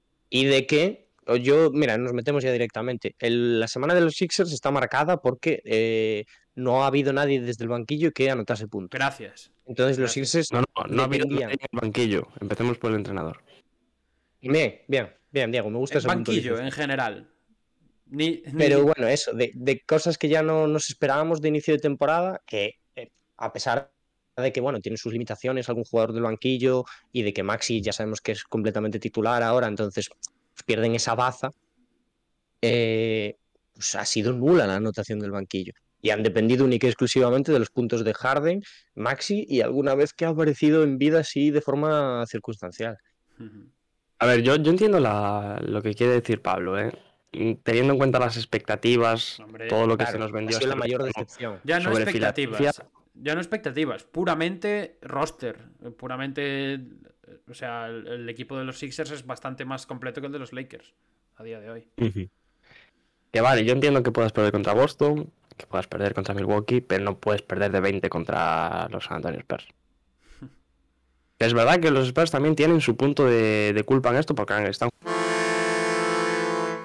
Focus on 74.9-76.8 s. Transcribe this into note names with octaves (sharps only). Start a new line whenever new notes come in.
E3 F3 A3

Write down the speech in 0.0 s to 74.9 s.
Y de que yo, mira, nos metemos ya directamente. la semana de los Sixers está marcada porque eh, no ha habido nadie desde el banquillo que anotase puntos. Gracias. Entonces los Sixers no, no, no ha habido nadie en el banquillo. Empecemos por el entrenador. Bien, bien, bien, Diego, me gusta el banquillo en general. Pero bueno, eso, de, cosas que ya no nos esperábamos de inicio de temporada, que eh, a pesar de que, bueno, tiene sus limitaciones algún jugador del banquillo y de que Maxi ya sabemos que es completamente titular ahora, entonces pierden esa baza, eh, pues ha sido nula la anotación del banquillo y han dependido única y exclusivamente de los puntos de Harden, Maxi y alguna vez que ha aparecido en vida así de forma circunstancial. A ver, yo, yo entiendo lo que quiere decir Pablo, ¿eh? teniendo en cuenta las expectativas, todo lo que se nos vendió. Ha la mayor decepción. Ya no expectativas. Ya no expectativas, puramente roster, puramente, o sea, el, equipo de los Sixers es bastante más completo que el de los Lakers a día de hoy. Que vale, yo entiendo que puedas perder contra Boston, que puedas perder contra Milwaukee, pero no puedes perder de 20 contra los San Antonio Spurs. Es verdad que los Spurs también tienen su punto de, culpa en esto porque están